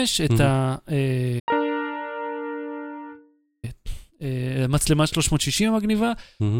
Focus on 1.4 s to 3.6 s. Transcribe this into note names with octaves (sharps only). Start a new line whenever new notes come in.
D4 A#4 A#5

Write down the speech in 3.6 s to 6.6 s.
המצלמה 360 המגניבה, מהמם.